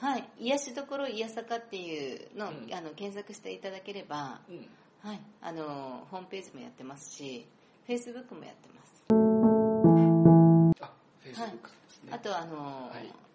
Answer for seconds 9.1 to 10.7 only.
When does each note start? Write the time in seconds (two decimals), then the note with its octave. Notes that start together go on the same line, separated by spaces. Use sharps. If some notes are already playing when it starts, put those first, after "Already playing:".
Already playing: F#3 A3
9.43 A3
9.84 E3
10.25 E3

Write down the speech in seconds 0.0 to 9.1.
はい、癒しどころ癒さかっていうのを、うん。あの検索していただければ、うんはい、あのホームページもやってますしフェイスブックもやってます。